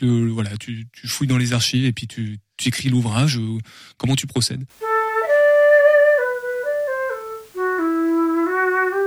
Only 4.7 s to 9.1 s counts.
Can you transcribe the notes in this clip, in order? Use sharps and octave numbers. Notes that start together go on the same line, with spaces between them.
A4
E5
D5
B4
B4
D5
C5
A4
F#4
E4
F#4
G4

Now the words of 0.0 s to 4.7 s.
le, le- voilà, tu, tu fouilles dans les archives et puis tu, tu écris l'ouvrage. euh, Comment tu procèdes?